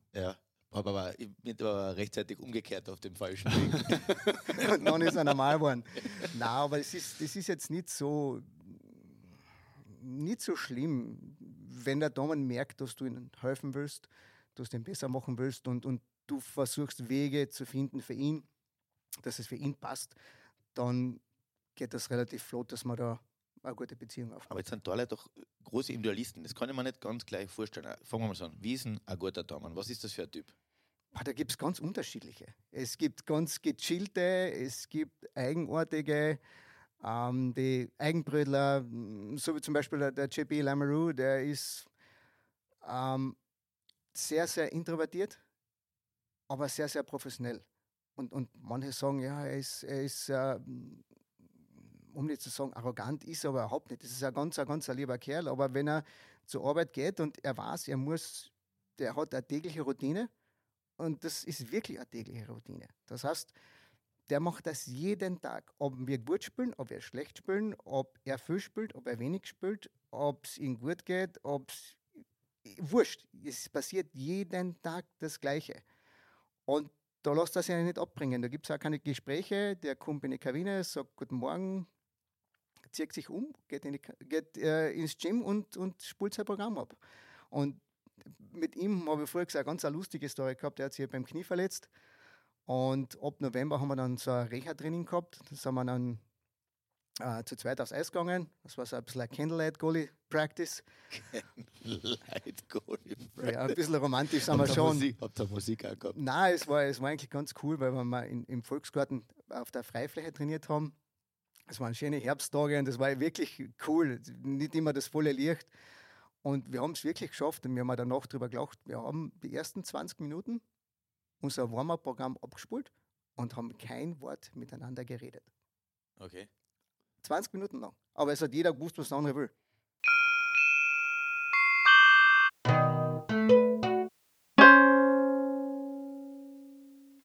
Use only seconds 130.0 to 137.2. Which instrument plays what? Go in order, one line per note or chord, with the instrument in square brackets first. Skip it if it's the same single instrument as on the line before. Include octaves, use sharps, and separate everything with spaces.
[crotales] F6 D7 D#7
D#7 E7
C#6 C7
C#6 D6 G6 E7 F#7 G7
[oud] B2 D#3
A3
B4
F#4
[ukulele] C#4 C5